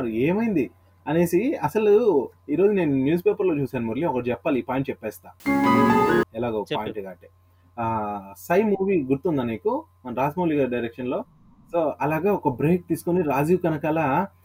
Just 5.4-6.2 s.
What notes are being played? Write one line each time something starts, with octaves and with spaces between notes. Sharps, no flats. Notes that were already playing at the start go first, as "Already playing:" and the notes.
C#2 C#4 C7
A#2 F#3 B5 D#6
B1 G#4
A5
D#2 F4 A#4 F#6 G#6